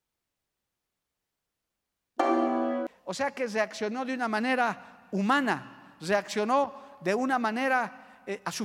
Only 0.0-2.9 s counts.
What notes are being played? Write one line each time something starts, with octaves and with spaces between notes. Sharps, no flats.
B3 E4 F4 G4 C#5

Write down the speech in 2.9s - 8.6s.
O sea que reaccionó de una manera humana, reaccionó de una manera eh, a su